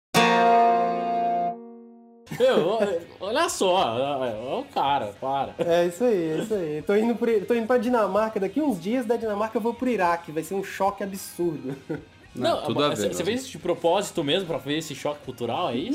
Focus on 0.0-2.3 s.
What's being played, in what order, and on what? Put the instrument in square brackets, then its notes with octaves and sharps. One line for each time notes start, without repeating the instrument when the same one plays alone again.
[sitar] F2 F3 [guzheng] A#3 F#4